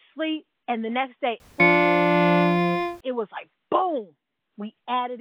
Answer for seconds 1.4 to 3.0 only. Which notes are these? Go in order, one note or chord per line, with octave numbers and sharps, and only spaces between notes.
F3 D4 F4 C#7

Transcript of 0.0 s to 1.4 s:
sleep, and the next day